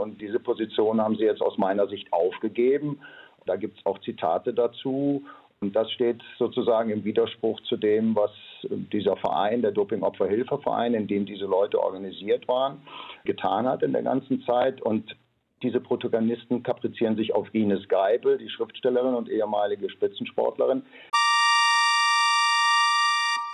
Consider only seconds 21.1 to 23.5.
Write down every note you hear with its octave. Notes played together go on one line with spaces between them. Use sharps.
A#5 D6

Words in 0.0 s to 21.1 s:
Und diese Position haben sie jetzt aus meiner Sicht aufgegeben. Da gibt es auch Zitate dazu. Und das steht sozusagen im Widerspruch zu dem, was dieser Verein, der Dopingopferhilfeverein, in dem diese Leute organisiert waren, getan hat in der ganzen Zeit. Und diese Protagonisten kaprizieren sich auf Ines Geibel, die Schriftstellerin und ehemalige Spitzensportlerin,